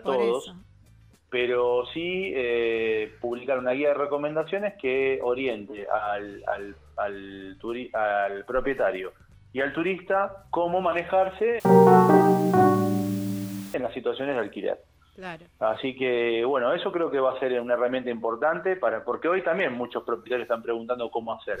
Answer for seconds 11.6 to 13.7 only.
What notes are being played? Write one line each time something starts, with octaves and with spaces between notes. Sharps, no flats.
C3 F#3 A#3 G4 A#4
F#4 A4
D#4 G4
A2 G3 D4 F#4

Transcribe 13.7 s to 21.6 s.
en las situaciones de alquiler. Claro. Así que, bueno, eso creo que va a ser una herramienta importante para porque hoy también muchos propietarios están preguntando cómo hacer.